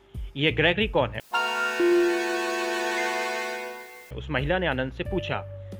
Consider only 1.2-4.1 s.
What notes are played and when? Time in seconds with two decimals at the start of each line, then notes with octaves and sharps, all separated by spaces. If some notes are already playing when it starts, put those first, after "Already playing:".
1.33 A3 B3 F#4 A#5 F6 F7
1.80 F4
2.98 C7